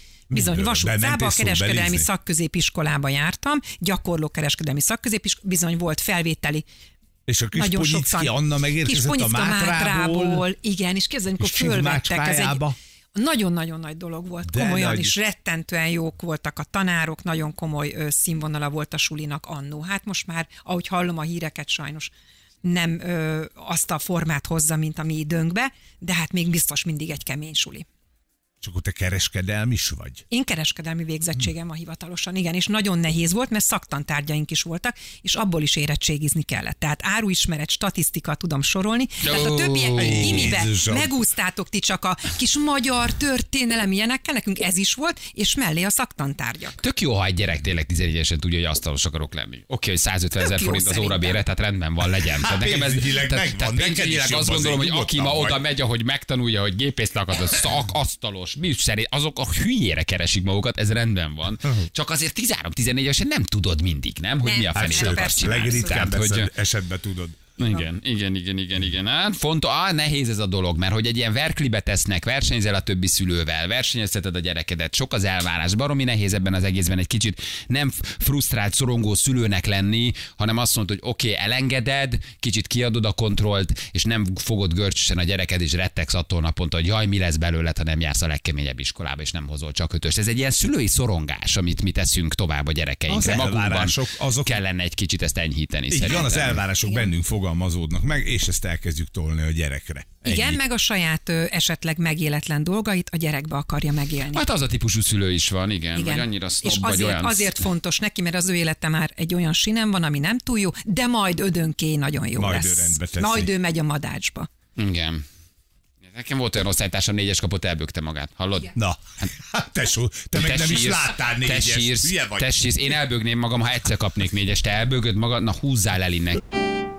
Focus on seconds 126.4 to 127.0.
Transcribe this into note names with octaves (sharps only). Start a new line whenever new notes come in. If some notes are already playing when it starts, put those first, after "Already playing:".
D2 C3 G3 D4 G4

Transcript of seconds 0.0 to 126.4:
Bizony, Miből? Vasút utcába, Bementél a kereskedelmi szóbelizni? szakközépiskolába jártam, gyakorló kereskedelmi szakközépiskolába, bizony volt felvételi És a kis tan- Anna Kis megérkezett a Mátrából. Mátrából, igen, és képzeld, amikor És fölvettek, ez egy nagyon-nagyon nagy dolog volt, De komolyan nagy. is rettentően jók voltak a tanárok, nagyon komoly ö, színvonala volt a sulinak annó. Hát most már, ahogy hallom a híreket, sajnos nem ö, azt a formát hozza, mint a mi időnkbe, de hát még biztos mindig egy kemény suli. És akkor te kereskedelm is vagy? Én kereskedelmi végzettségem a hivatalosan, igen, és nagyon nehéz volt, mert szaktantárgyaink is voltak, és abból is érettségizni kellett. Tehát áruismeret, statisztika tudom sorolni. Tehát a többiek gimibe Jézusom. megúztátok ti csak a kis magyar történelem ilyenekkel, nekünk ez is volt, és mellé a szaktantárgyak. Tök jó, ha egy gyerek tényleg 11 évesen tudja, hogy asztalos akarok lenni. Oké, hogy 150 ezer forint az órabére, tehát rendben van, legyen. Tehát nekem ez, tehát, tehát pénzügyileg azt gondolom, hogy aki ma oda megy, ahogy megtanulja, hogy gépészt akad, az szak, asztalos, mi szerint, azok a hülyére keresik magukat, ez rendben van. Csak azért 13-14 évesen nem tudod mindig, nem? Hogy Nem. mi a Hát fenét sőt, akarsz csinálni. Legritkább hogy, esetben tudod. Igen, igen, igen, igen, igen. Hát fontos, ah, nehéz ez a dolog, mert hogy egy ilyen verklibe tesznek, versenyzel a többi szülővel, versenyezteted a gyerekedet, sok az elvárás, baromi nehéz ebben az egészben egy kicsit nem frusztrált, szorongó szülőnek lenni, hanem azt mondod, hogy oké, okay, elengeded, kicsit kiadod a kontrollt, és nem fogod görcsösen a gyereked, és rettegsz attól naponta, hogy jaj, mi lesz belőled, ha nem jársz a legkeményebb iskolába, és nem hozol csak ötöst. Ez egy ilyen szülői szorongás, amit mi teszünk tovább a gyerekeinkre. Az Magunkban elvárások, azok- kellene egy kicsit ezt enyhíteni. Így van, az elvárások bennünk fogalmazódnak meg, és ezt elkezdjük tolni a gyerekre. Igen, Ennyi. meg a saját ö, esetleg megéletlen dolgait a gyerekbe akarja megélni. Hát az a típusú szülő is van, igen, igen. vagy annyira snob, és vagy azért, olyan... azért fontos neki, mert az ő élete már egy olyan sinem van, ami nem túl jó, de majd ödönké nagyon jó Majd ő lesz. rendbe teszi. Majd ő megy a madácsba. Igen. Nekem volt olyan osztálytársam, négyes kapott, elbökte magát. Hallod? Na, hát tesó, te meg nem is láttál te négyes. sírsz, Hülye vagy. te sírsz. Én elbögném magam, ha egyszer kapnék négyes. Te elbögöd magad, na húzzál el innen.